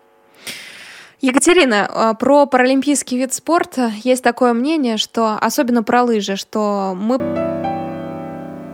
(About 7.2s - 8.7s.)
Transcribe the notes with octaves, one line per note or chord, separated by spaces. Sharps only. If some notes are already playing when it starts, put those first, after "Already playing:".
Already playing: G2 E3 B3 C#5 D5
E5
G5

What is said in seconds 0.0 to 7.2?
Екатерина, а, про паралимпийский вид спорта есть такое мнение, что особенно про лыжи, что мы